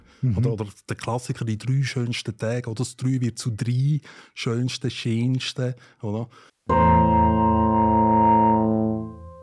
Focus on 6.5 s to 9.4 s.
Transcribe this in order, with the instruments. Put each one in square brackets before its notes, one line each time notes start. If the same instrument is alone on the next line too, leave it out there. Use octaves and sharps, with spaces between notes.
[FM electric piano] E2 [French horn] A2 [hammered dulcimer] C5 [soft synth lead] A#5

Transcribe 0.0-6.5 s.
Mhm. Oder, oder der Klassiker, die drei schönsten Tage, oder das drei wird zu drei schönsten, schönsten, oder?